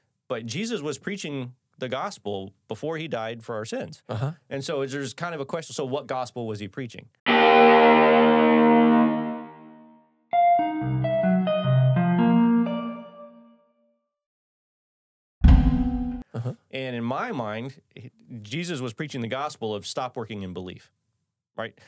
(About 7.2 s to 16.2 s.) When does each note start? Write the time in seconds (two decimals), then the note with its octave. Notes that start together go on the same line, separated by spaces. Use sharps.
7.28 D#2 G4
10.33 F5
10.59 D#4
10.81 C2
11.04 E5
11.23 F#3
11.47 D#5
11.64 C3
11.96 F3
12.19 A#3
12.67 D5
15.44 B3 C4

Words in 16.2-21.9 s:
Uh-huh. And in my mind, Jesus was preaching the gospel of stop working in belief, right?